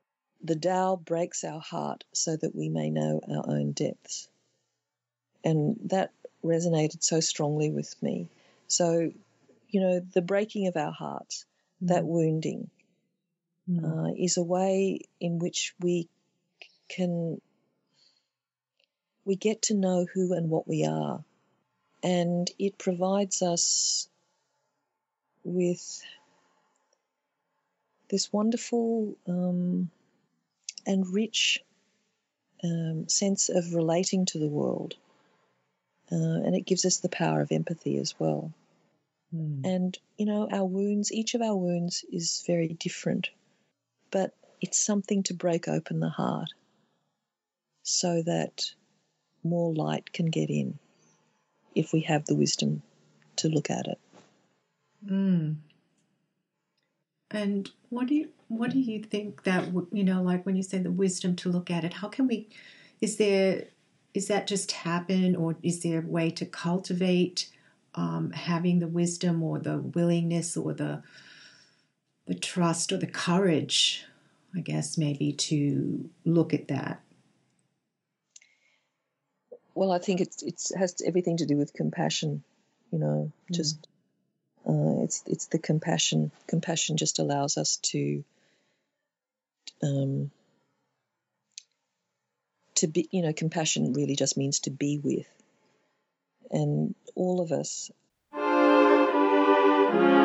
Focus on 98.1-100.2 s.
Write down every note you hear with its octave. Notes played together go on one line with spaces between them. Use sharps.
D4 F4 G#4 C5
D4 G4 B4
F3 G#3 C#4 F4 G#4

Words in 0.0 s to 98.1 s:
the Tao breaks our heart so that we may know our own depths. And that resonated so strongly with me. So, you know, the breaking of our hearts, mm. that wounding, mm. uh, is a way in which we can we get to know who and what we are. And it provides us with this wonderful um, and rich um, sense of relating to the world. Uh, and it gives us the power of empathy as well. Mm. And, you know, our wounds, each of our wounds is very different, but it's something to break open the heart so that more light can get in if we have the wisdom to look at it. Mm. And what do you what do you think that you know like when you say the wisdom to look at it how can we is there is that just happen or is there a way to cultivate um, having the wisdom or the willingness or the the trust or the courage I guess maybe to look at that well, I think it's it has everything to do with compassion. You know, mm. just uh, it's it's the compassion. Compassion just allows us to um, to be. You know, compassion really just means to be with, and all of us,